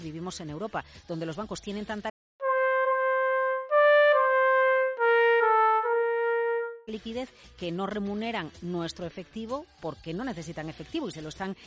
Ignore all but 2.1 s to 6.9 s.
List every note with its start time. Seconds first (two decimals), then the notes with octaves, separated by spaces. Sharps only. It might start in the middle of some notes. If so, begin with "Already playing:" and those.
2.43 C5
2.86 C5
3.72 D5
4.14 C5
5.00 A#4
5.42 A4
5.85 A#4